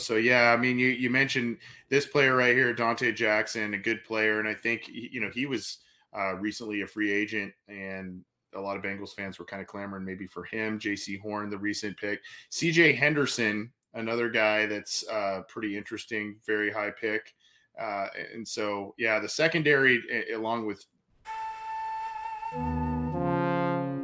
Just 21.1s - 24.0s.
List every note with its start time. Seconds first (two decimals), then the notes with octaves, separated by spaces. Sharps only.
21.27 A5
22.54 D#2 B3
23.14 C#3 F3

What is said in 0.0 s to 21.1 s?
So yeah, I mean, you you mentioned this player right here, Donte Jackson, a good player, and I think you know he was uh, recently a free agent, and a lot of Bengals fans were kind of clamoring maybe for him. Jaycee Horn, the recent pick, C.J. Henderson, another guy that's uh, pretty interesting, very high pick. Uh, and so, yeah, the secondary, along with